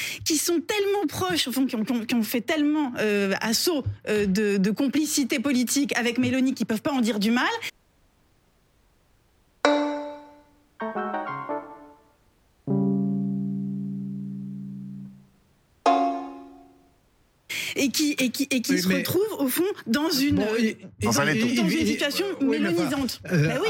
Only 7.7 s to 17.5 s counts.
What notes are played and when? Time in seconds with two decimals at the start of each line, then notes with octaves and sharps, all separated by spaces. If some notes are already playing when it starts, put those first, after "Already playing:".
9.65 D4
10.80 A3 A4 A#5 C#6 G6
10.95 G#3 F#4 E6 G6
11.13 D#4 C#5 F#5 G5 A#5
11.26 C#3 C6 C#6 F6
11.49 D4 E4 A4
12.67 C#3 G3
15.86 C#4 F4 F#4